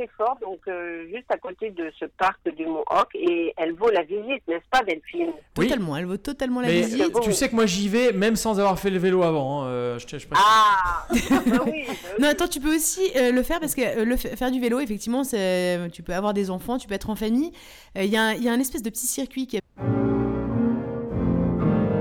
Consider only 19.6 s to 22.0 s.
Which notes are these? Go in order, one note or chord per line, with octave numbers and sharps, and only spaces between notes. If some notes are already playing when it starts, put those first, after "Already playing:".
B1 A2 G3 C#4
D#2 C3 A#3
F1 A#1 F2 B2 A3 C4
D#2 G#2 D#3 F3 G3 A3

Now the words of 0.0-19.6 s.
Fort, donc euh, juste à côté de ce parc du Mont Hoc, et elle vaut la visite, n'est-ce pas, Delphine? Oui. Totalement, elle vaut totalement la Mais visite. bon. tu sais que moi j'y vais même sans avoir fait le vélo avant. hein, euh, je, je précise. Ah bah oui, bah Non, attends, tu peux aussi euh, le faire parce que euh, le fa- faire du vélo, effectivement, c'est, tu peux avoir des enfants, tu peux être en famille. Euh, Il y, a un- il y a un espèce de petit circuit qui est